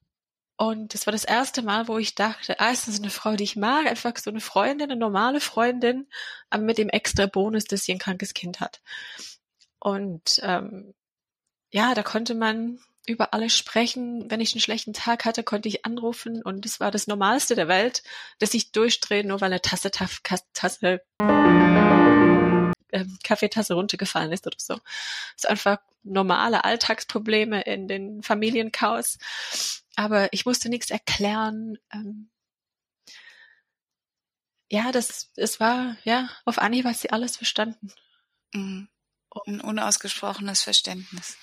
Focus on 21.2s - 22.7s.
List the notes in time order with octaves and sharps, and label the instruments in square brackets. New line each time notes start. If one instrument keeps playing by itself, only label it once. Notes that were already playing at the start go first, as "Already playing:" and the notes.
Already playing: [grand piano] G#3
D4
F3
F3
G#3
D4
A#2
F3
F3
F3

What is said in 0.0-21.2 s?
Und das war das erste Mal, wo ich dachte, ah, ist das eine Frau, die ich mag, einfach so eine Freundin, eine normale Freundin, aber mit dem extra Bonus, dass sie ein krankes Kind hat. Und ähm, ja, da konnte man über alles sprechen. Wenn ich einen schlechten Tag hatte, konnte ich anrufen und es war das Normalste der Welt, dass ich durchdrehe, nur weil eine Tasse, Tasse